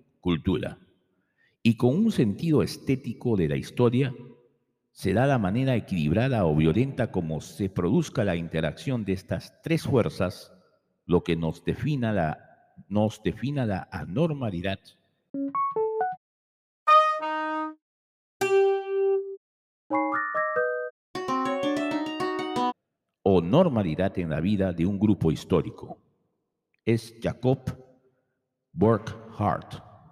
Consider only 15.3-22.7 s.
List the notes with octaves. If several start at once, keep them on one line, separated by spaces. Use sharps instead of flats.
C#4
C#6
A4
F#5
D#5
D#4
G4
D#4 C#5 G#5 B5 C#6 C7
D6 D#6 F6 F#6 A6 A#6
D#5 D6 E6 G#6 A#6
B4 D#5 D#6 G6
F#4
C4
C#5
D4
E5
D#4
A#5
F#4
F#5
B3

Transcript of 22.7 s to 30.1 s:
o normalidad en la vida de un grupo histórico. Es Jacob Burckhardt.